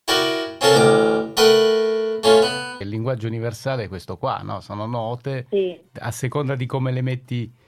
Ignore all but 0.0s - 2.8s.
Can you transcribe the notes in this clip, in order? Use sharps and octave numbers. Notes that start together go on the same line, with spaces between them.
E4 F#4 A#4 D5 G5 A#5
C4 C#4 F4 A4 A#4 A5
A1 D2 A#5 D6
A3 A#4 B4 D#5 F#5 G5
A3 C#4 F4
B3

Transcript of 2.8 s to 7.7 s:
il linguaggio universale è questo qua no? sono note sì. a seconda di come le metti